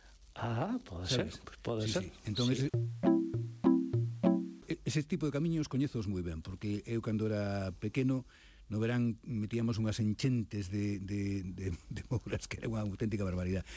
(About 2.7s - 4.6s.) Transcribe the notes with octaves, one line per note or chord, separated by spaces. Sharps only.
A#2
F#3 A3 C4 E4
A#2
F#3 A3 C4 E4
A#2
F#3 A3 C4 E4